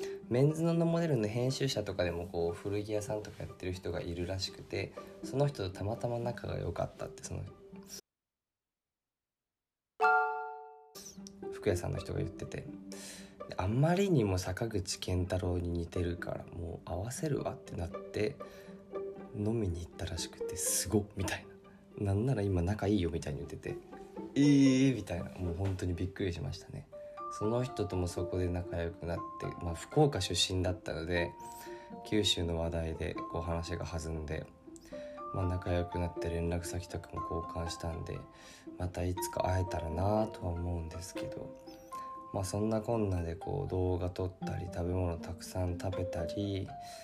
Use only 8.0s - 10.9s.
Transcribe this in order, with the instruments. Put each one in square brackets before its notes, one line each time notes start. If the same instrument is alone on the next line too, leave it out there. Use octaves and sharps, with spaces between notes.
[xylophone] A4 F#5 A5 D6 F6